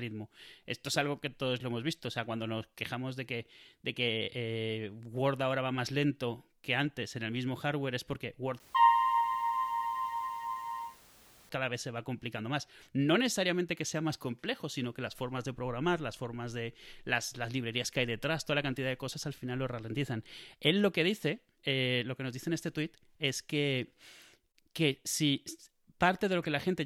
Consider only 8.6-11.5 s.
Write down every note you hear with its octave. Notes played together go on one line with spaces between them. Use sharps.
A#5 C6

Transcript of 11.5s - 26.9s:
cada vez se va complicando más. No necesariamente que sea más complejo, sino que las formas de programar, las formas de las, las librerías que hay detrás, toda la cantidad de cosas al final lo ralentizan. Él lo que dice, eh, lo que nos dice en este tweet, es que, que si parte de lo que la gente